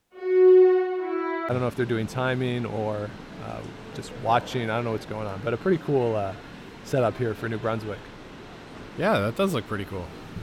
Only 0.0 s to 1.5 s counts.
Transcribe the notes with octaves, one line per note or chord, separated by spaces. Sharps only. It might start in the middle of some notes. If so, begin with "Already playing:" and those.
F#4
E4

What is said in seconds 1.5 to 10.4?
I don't know if they're doing timing or uh, just watching. I don't know what's going on, but a pretty cool uh, setup here for New Brunswick. Yeah, that does look pretty cool.